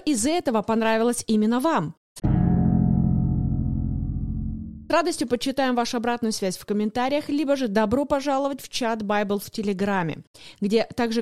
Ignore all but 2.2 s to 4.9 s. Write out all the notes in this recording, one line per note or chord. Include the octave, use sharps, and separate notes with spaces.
F1 D2 G#2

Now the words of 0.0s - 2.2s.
из этого понравилось именно вам. С